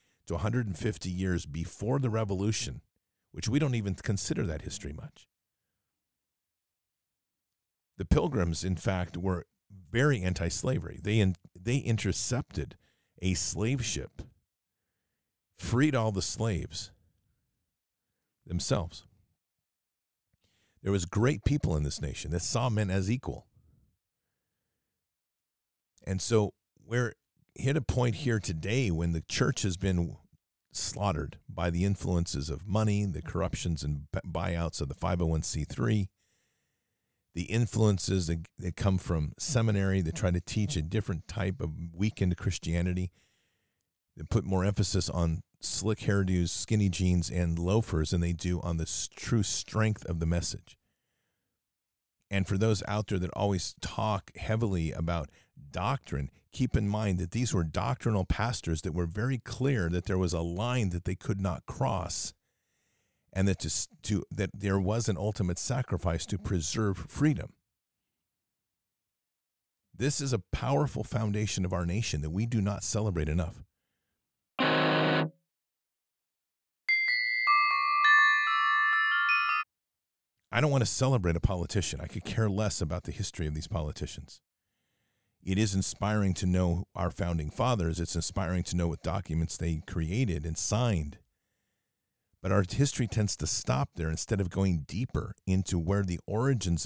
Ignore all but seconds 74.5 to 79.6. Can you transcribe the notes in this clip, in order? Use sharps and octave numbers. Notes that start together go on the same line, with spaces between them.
D#3 F#3 C4
C7
B6
D6
C#6
A6
C#6
E6
E6
F6
D#7
D#6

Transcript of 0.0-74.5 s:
to 150 years before the revolution, which we don't even consider that history much. The pilgrims, in fact, were very anti-slavery. They in, they intercepted a slave ship, freed all the slaves themselves. There was great people in this nation that saw men as equal. And so we're hit a point here today when the church has been slaughtered by the influences of money, the corruptions and buyouts of the 501c3, the influences that, that come from seminary that try to teach a different type of weakened Christianity, that put more emphasis on slick hairdos, skinny jeans, and loafers than they do on the true strength of the message. And for those out there that always talk heavily about doctrine, keep in mind that these were doctrinal pastors that were very clear that there was a line that they could not cross and that to, to that there was an ultimate sacrifice to preserve freedom. This is a powerful foundation of our nation that we do not celebrate enough.